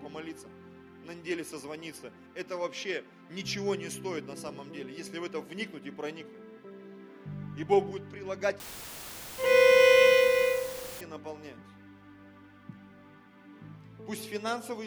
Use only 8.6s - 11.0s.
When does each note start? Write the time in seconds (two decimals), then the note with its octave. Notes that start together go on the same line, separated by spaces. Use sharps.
9.42 B4 C5